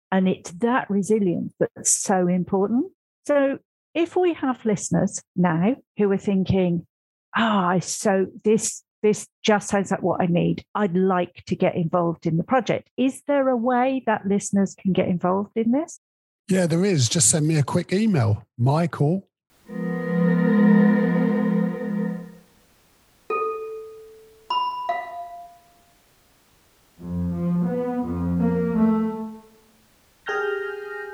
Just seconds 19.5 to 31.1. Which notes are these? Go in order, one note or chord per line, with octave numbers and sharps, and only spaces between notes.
F3 G#3 B3 A#4
A4
B5
F5
F2
F3
B3
F2
A#3
A3
G4 G#4 G#5 F6 G6 A#6